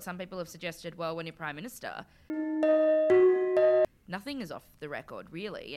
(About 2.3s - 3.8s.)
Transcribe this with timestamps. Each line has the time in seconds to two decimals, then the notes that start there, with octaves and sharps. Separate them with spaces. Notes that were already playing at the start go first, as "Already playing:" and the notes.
Already playing: D#4
2.63 D#5
3.10 F#4
3.57 D#5